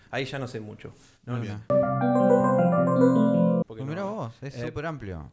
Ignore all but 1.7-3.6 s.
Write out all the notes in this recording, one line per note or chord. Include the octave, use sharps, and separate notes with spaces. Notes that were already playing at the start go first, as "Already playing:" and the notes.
Already playing: C3 G3 D5
C3 F5
B3 G5
G3 C5
B4
C3 C5
F3 F5
D5
C3
C5
C4 B4
A3
F3